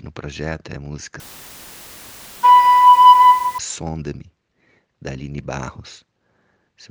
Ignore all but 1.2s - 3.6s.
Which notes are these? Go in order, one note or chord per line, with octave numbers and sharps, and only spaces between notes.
B5